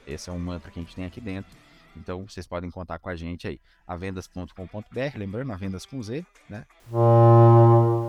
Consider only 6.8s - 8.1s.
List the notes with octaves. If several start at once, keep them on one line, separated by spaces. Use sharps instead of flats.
A#2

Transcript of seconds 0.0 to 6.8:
Esse é um mantra que a gente tem aqui dentro. Então vocês podem contar com a gente aí, avendas.com.br, lembrando, a vendas com Z, né?